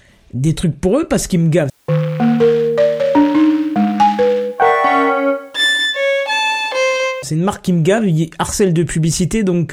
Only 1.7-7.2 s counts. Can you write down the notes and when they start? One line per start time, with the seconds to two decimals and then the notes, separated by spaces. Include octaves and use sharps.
1.88 D#3
2.20 A#3
2.40 A#4
2.78 D5
3.00 C#5
3.15 D4
3.35 D#4
3.76 G#3
4.00 G#5
4.19 B4
4.60 A#4 D5 E5 F#5 G5 C#6
4.84 C#4
5.56 A6
5.95 C#5
6.28 A5
6.74 C5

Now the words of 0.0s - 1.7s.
des trucs pour eux parce qu'ils me gavent.